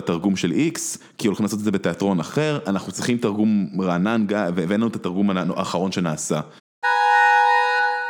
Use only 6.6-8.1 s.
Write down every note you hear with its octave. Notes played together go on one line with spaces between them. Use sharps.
B4 G#5 A#5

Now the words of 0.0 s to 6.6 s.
התרגום של איקס, כי הולכים לעשות את זה בתיאטרון אחר, אנחנו צריכים תרגום רענן, ואין לנו את התרגום האחרון שנעשה.